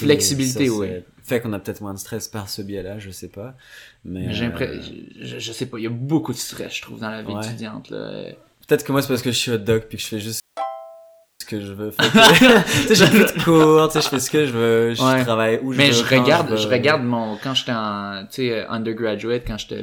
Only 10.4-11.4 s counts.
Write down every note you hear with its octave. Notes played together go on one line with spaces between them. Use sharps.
E5 G5 C6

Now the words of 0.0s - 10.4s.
flexibilité, oui. Fait qu'on a peut-être moins de stress par ce biais-là, je sais pas. Mais Mais j'ai euh, l'impression, je, je sais pas, il y a beaucoup de stress, je trouve, dans la vie étudiante, là. Peut-être que moi c'est parce que je suis hot dog puis que je fais juste